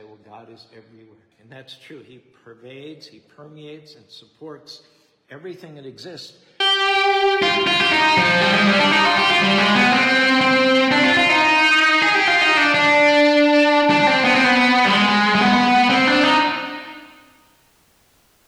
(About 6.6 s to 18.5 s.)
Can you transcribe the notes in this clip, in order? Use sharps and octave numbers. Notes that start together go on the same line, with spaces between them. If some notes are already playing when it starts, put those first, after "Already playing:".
Already playing: G4
F4
F4
G4
D#4
F3
G3
G#3
G3
D4
D#4
F4
G4
F4
G3
G#3
B3
C4
C4
D4
F4
F4
D#4
G#4
G4
F4
D#4
D4
D4
D4
C4
B3
C4
B3
G3
G#3
G#3
B3
C4
D4
D#4